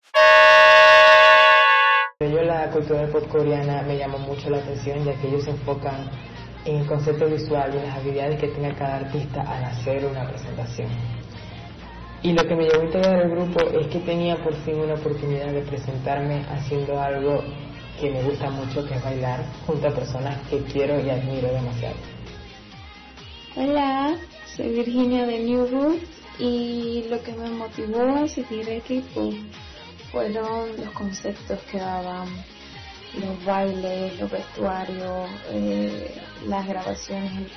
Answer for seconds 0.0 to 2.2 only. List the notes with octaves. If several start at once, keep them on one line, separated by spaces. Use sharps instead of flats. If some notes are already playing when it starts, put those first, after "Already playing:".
B4 C#5 D#5 A5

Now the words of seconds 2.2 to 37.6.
ello, la cultura del pop coreana me llamó mucho la atención ya que ellos se enfocan en el concepto visual y en las habilidades que tenga cada artista al hacer una presentación. Y lo que me llevó a integrar el grupo es que tenía por fin una oportunidad de presentarme haciendo algo que me gusta mucho, que es bailar junto a personas que quiero y admiro demasiado. Hola, soy Virginia de New Roots y lo que me motivó a seguir el equipo fueron los conceptos que daban, los bailes, los vestuarios, eh, las grabaciones, el